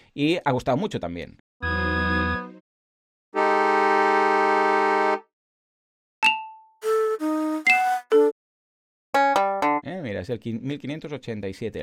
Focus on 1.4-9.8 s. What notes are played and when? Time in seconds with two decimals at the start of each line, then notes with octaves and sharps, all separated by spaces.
1.63 E2 F#3 B3 D#4 C5 D#6 G#6
3.35 G#3 D#4 G4 A4
6.23 A5 E7 F7
6.83 A4
7.20 D#4
7.67 F#5 C7 E7
8.12 D4 A4
9.14 C#4
9.36 G3
9.62 D3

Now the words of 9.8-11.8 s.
¿eh? Mira, es el 1587.